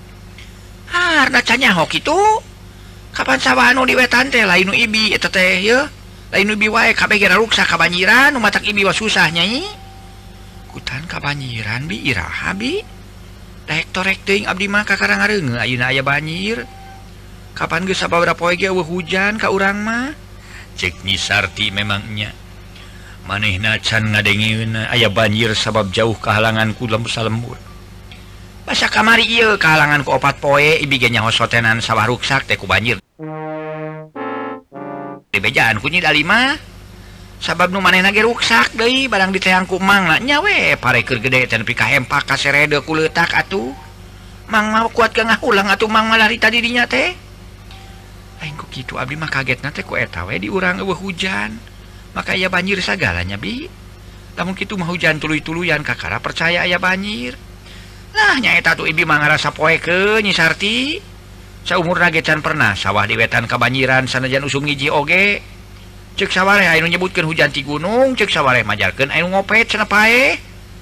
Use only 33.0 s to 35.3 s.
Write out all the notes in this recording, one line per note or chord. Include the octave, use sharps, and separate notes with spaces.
D#3
A#2 C4 C#4 A4
C#3 F3 G3 D4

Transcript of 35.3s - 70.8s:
di bejaan. Ku nyi dalima sabab nu manehna ge ruksak deui barang diteangku we pare pareker gede nepi ka hempak ka serede ku leutak atuh. mang mau kuat ke ulang atau mang malari tadi dinya teh ku gitu Abdi mah kaget nanti ku etawe diurang eueuh hujan maka ya banjir sagalanya bi. Namun gitu mah hujan tuluy-tuluyan kakara percaya aya banjir nah nyaeta tuh ibi mah ngarasa poe ke nyisarti seumur nagecan pernah sawah di wetan kebanjiran sanajan usum ngiji oge. Cek saware ayo nyebutkan hujan ti gunung cek saware majarkan ngopet sana pae.